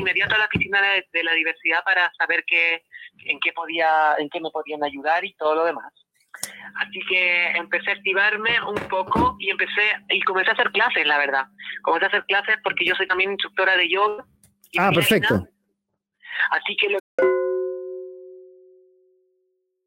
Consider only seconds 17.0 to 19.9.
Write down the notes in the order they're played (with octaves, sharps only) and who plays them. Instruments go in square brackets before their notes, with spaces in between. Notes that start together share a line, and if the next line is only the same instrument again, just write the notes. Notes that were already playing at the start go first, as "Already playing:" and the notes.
[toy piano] F#4 C5